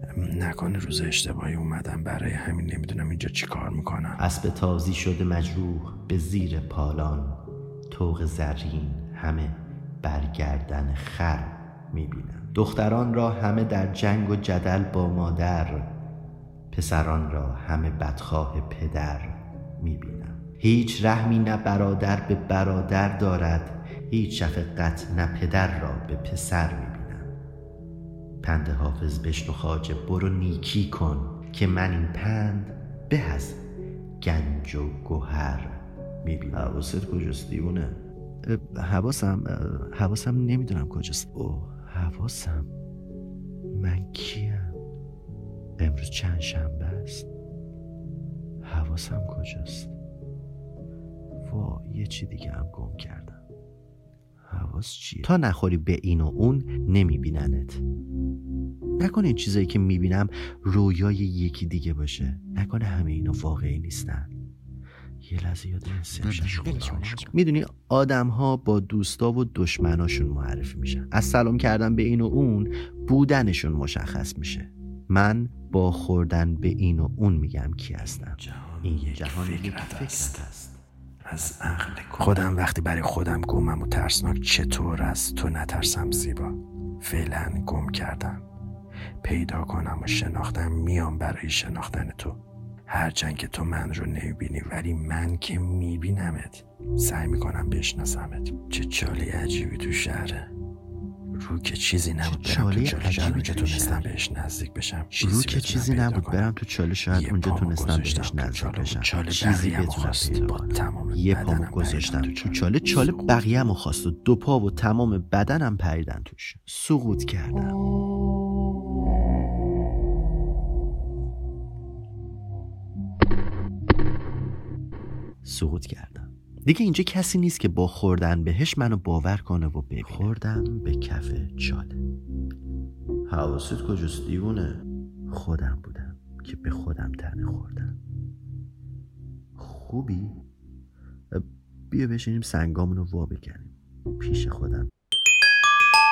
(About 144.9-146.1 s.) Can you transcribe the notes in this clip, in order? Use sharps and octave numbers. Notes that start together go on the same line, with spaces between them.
G7
D#7
G#6
D6
D#7
A5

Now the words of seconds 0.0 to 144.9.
نکنه روز اشتباهی اومدم برای همین نمی‌دونم اینجا چی کار می‌کنم. اسب تازی شده مجروح به زیر پالان. توق زرین همه برگردن خر می‌بینم. دختران را همه در جنگ و جدل با مادر پسران را همه بدخواه پدر می‌بینم. هیچ رحمی نه برادر به برادر دارد هیچ شفقت نه پدر را به پسر می‌بینم. پند حافظ بشنو خاجه برو نیکی کن که من این پند به از گنج و گوهر می‌بینم حواست کجاست دیوونه؟ حواسم حواسم نمی‌دونم کجاست. او حواسم. من کیم؟ امروز چند شنبه است؟ حواسم کجاست؟ وا یه چی دیگه هم گم کردم. حواس چیه؟ تا نخوری به این و اون نمیبیننت. نکنه این چیزایی که می‌بینم رویای یکی دیگه باشه. نکنه همه اینا واقعی نیستن. یه لحظه یاد می‌دونی آدم ها با دوستا و دشمناشون معرفی میشن. از سلام کردن به این و اون بودنشون مشخص میشه. من با خوردن به این و اون میگم کی هستم. این جهان یک فکرت فکرت است. از عقل خودم وقتی برای خودم گمم و ترسناک چطور از تو نترسم زیبا. فعلا گم کردم. پیدا کنم و شناختم میام برای شناختن تو. هرچند که تو من رو نمی‌بینی ولی من که میبینمت. سعی می‌کنم بشناسمت. چه چالی عجیبی تو شهره. رو که چیزی نبود برم تو چاله چاله شاید عجیبی اونجا تونستم. بهش نزدیک بشم رو چیزی که چیزی نبود. برم تو چاله شاید اونجا تونستم بهش نزدیک بشم چاله چیزی. پیدا با. تمام یه پامو پریدم گذاشتم تو. چاله چاله بقیه‌مو خواست و دو پا و تمام بدنم پریدن توش سقوط کردم سقوط کردم دیگه اینجا کسی نیست که با خوردن بهش منو باور کنه و ببینه. خوردم به کف چاله. حواست کجاست دیوونه؟ خودم بودم که به خودم تنه خوردم. خوبی؟ بیا بشینیم سنگامونو وا بکنیم. پیش خودم